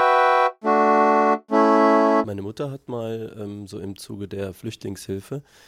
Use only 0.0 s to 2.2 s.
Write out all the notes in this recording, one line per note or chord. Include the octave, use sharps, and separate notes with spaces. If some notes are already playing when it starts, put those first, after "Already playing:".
Already playing: F#4 B4 E5 G5
A3 D4 F#4
A3 C#4 E4